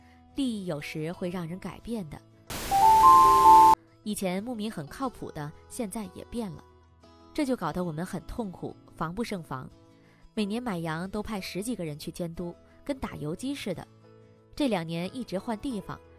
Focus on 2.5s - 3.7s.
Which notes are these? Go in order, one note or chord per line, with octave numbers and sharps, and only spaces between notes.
G5
G4 A5
E4 C6
G4
E4 A5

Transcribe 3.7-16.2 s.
以前牧民很靠谱的，现在也变了，这就搞得我们很痛苦，防不胜防。每年买羊都派十几个人去监督，跟打游击似的。这两年一直换地方，